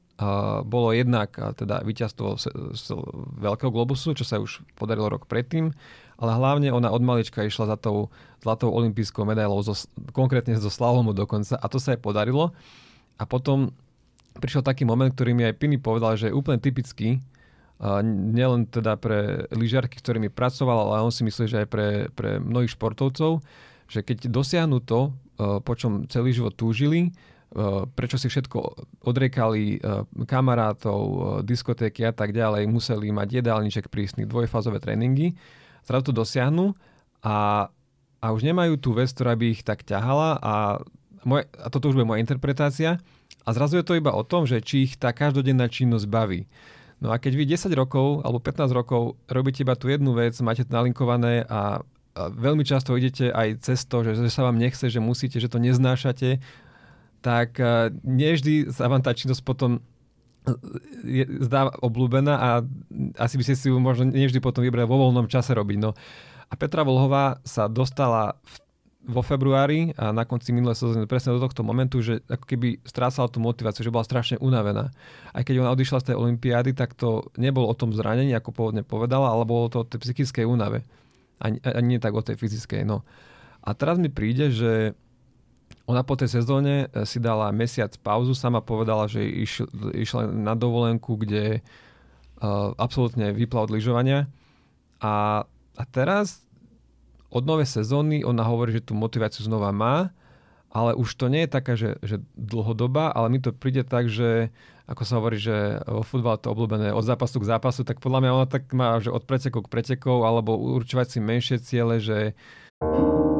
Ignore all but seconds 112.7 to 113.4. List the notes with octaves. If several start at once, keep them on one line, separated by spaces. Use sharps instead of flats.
D#2 D#4
C4
D#3 D4
D#3 C4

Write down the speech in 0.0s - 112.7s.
bolo jednak teda víťazstvo z, z Veľkého globusu, čo sa už podarilo rok predtým, ale hlavne ona od malička išla za tou zlatou olympijskou medailou, zo, konkrétne zo slalomu dokonca a to sa jej podarilo. A potom prišiel taký moment, ktorý mi aj Piny povedal, že je úplne typický, nielen teda pre lyžiarky, ktorými pracoval, ale on si myslí, že aj pre, pre mnohých športovcov, že keď dosiahnu to, po čom celý život túžili, prečo si všetko odrekali eh, kamarátov, eh, diskotéky a tak ďalej, museli mať jedálniček prísny, dvojfázové tréningy, zrazu to dosiahnu a, a už nemajú tú vec, ktorá by ich tak ťahala a, moje, a toto už bude moja interpretácia a zrazu je to iba o tom, že či ich tá každodenná činnosť baví. No a keď vy 10 rokov alebo 15 rokov robíte iba tú jednu vec, máte to nalinkované a, a veľmi často idete aj cez to, že, že sa vám nechce, že musíte, že to neznášate, tak uh, nie vždy sa vám tá činnosť potom e, je, zdá obľúbená a asi by ste si ju možno nevždy potom vybrali vo voľnom čase robiť. No. A Petra Volhová sa dostala v, vo februári a na konci minulé sezóny presne do tohto momentu, že ako keby strácala tú motiváciu, že bola strašne unavená. Aj keď ona odišla z tej olympiády, tak to nebolo o tom zranení, ako pôvodne povedala, ale bolo to o tej psychickej únave. Ani, ani nie tak o tej fyzickej. No. A teraz mi príde, že ona po tej sezóne eh, si dala mesiac pauzu, sama povedala, že iš, išla na dovolenku, kde uh, absolútne vypla od lyžovania. A, a teraz od novej sezóny ona hovorí, že tú motiváciu znova má, ale už to nie je taká, že, že dlhodobá, ale mi to príde tak, že ako sa hovorí, že vo futbale to obľúbené od zápasu k zápasu, tak podľa mňa ona tak má, že od pretekov k pretekov, alebo určovať si menšie ciele, že